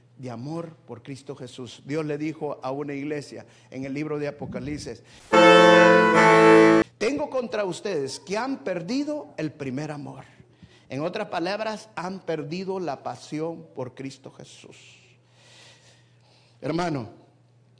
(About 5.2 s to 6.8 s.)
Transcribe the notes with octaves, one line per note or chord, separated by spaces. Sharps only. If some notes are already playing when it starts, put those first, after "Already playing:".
A2 F3 A4
B4
A2 E3 A4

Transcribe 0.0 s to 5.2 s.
de amor por Cristo Jesús. Dios le dijo a una iglesia en el libro de Apocalipsis,